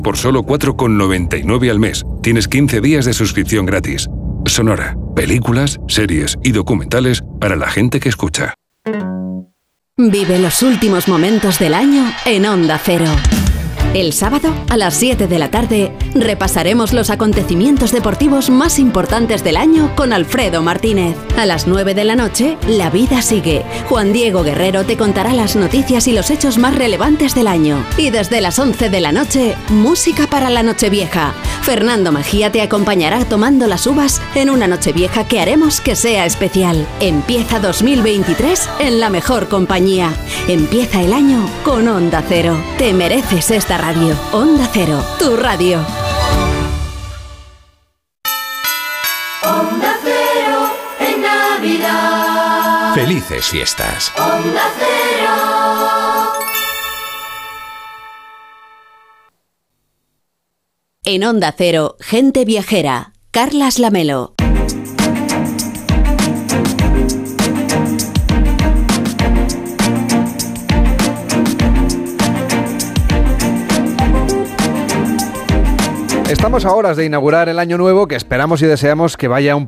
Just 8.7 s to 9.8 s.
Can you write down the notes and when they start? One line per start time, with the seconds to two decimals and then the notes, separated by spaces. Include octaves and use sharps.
8.86 A3
8.93 G#3
9.00 F#2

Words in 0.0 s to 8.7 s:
por solo 4,99 al mes. Tienes 15 días de suscripción gratis. Sonora, películas, series y documentales para la gente que escucha.